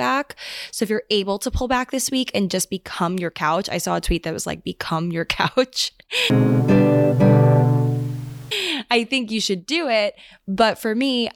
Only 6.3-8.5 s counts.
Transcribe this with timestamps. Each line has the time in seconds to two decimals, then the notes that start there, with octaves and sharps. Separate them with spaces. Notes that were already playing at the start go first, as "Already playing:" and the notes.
Already playing: B2 D3 G#3 C4 D#4
6.68 G3 B3 D4 G4 D5
7.20 B2 D3 G3 B3 D4 G4 D5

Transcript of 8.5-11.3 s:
I think you should do it. But for me,